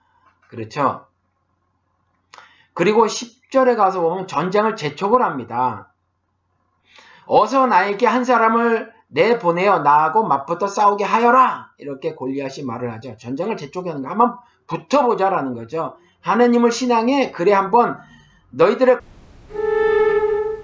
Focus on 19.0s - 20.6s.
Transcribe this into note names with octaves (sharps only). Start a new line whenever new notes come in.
G#4 A4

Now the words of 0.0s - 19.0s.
그렇죠. 그리고 10절에 가서 보면 전쟁을 재촉을 합니다. 어서 나에게 한 사람을 내보내어 나하고 맞붙어 싸우게 하여라. 이렇게 골리앗이 말을 하죠. 전쟁을 재촉하는 거 한번 붙어보자라는 거죠. 하나님을 신앙해 그래 한번 너희들의